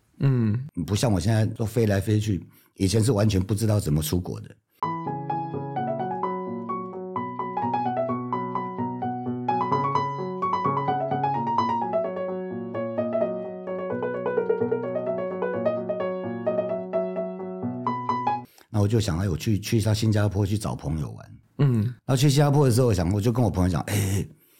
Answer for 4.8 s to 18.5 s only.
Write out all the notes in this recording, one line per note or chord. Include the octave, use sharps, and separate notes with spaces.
E3 B5
C#3 G#5
E3 G#5
C#3
A#2 F#5
E5
F#3 F#5
G#5
F#3 B5
A#2
F#3 C#6
F#3
B2 B5
F#3 B5
G#5
B2 A#5
G#5
B2 F#5
E5
B2 C#6
F#3 B5
F#3 B5
B2 A#5
B2 F#5
B2
F#3 G#5
B5
C#3 B5
C#6
C#3 B5
F#3
F#3 C#6
B5
C#3 C#6
B5
C#3 F#5
E5
C#3 F#5
G#5
A#2 A#5
A#5
A#2 B5
A#5
F#3 G#5
E5
F#3 C#5
C#5
F#3
A#2
A#2 C#5
A#2 D#5
E5
F#3 D#5
F#3
F#3 C#5
C#5
B2 B4
B4
F#3 C#5
B4
F#3 A#4
A#4
B2 A#4
A#4
F#3 C#5
D#5
F#3 E5
C#5
F#3 C#5
B4
A#2 C#5
D#5
F#3
D#5
F#3 C#5
A#2
F#3 D#5
D#5
F#3 E5
F#3 E5
F#3 E5
F#3
B2
B2 B5
B2 B5
G#5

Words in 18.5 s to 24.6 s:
那我就想，哎，我去去一趟新加坡去找朋友玩。嗯，然后去新加坡的时候，我想我就跟我朋友讲，哎，